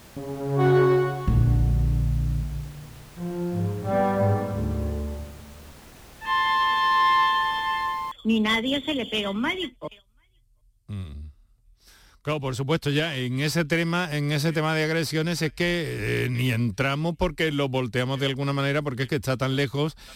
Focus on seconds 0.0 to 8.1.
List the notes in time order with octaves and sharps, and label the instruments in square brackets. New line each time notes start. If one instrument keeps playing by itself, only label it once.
[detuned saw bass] C#3
[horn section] F#4
[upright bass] A#1 D3
[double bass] F3
G#2
G3 B3
G#2
D2
[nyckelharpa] A5 C6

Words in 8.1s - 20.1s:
Ni nadie se le pega a un médico. Mm. Claro, por supuesto, ya en ese tema, en ese tema de agresiones es que eh, ni entramos porque lo volteamos de alguna manera, porque es que está tan lejos